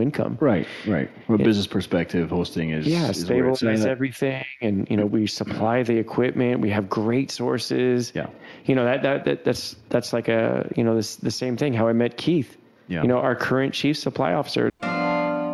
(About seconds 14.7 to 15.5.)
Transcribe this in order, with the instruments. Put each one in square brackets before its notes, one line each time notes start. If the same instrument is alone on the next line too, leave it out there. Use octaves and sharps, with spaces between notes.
[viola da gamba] F3 [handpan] G3 B3 [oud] D4 [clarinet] F5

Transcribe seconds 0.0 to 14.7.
income. Right. Right. From a business perspective, hosting is Yeah, is where it's stabilize everything, and you know we supply the equipment. We have great sources. Yeah. you know that, that that that's that's like a you know this the same thing. How I met Keith. Yeah. you know our current chief supply officer.